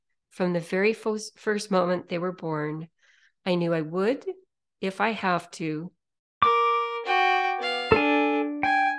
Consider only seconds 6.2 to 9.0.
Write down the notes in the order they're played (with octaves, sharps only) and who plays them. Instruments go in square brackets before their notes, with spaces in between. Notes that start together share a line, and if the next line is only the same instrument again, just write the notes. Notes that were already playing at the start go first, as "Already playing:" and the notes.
[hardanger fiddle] A#4 [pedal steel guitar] D6
[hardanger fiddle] F#4 G5
B3 F5
[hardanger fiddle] D4 [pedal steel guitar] A4 G#5
[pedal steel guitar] G5 [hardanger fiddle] G#5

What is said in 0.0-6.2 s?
From the very first moment they were born, I knew I would, if I have to,